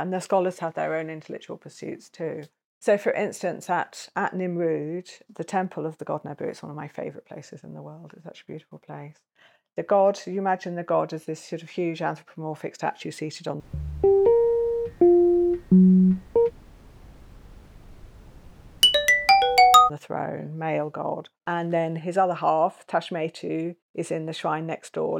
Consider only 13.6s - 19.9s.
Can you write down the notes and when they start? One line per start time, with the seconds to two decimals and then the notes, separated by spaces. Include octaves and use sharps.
13.74 D2
14.04 G4
14.26 A#4
15.01 F4
15.72 F#3
16.36 A#4
18.83 F#7
18.94 D5
19.08 B6
19.29 G5
19.42 B4
19.58 F#5
19.74 D#6